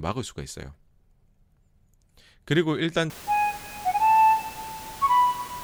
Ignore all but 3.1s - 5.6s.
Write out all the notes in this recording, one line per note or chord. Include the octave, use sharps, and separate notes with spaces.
G#5
F#5
G#5
A5
C#6
B5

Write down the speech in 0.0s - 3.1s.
막을 수가 있어요. 그리고 일단